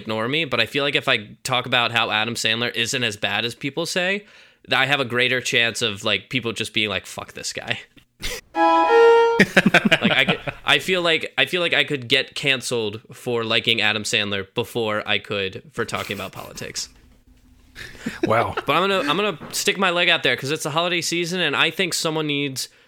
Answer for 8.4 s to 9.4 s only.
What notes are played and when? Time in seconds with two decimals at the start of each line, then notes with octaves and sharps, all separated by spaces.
8.56 E4 G#5
8.85 A#4